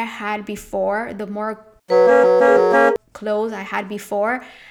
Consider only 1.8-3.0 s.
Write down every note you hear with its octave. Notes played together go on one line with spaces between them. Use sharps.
F#3 B4
A#3 C#4
F#3
A#3 C#4
G#4
F#3 A#4
A#3 C#4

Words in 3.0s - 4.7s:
clothes i had before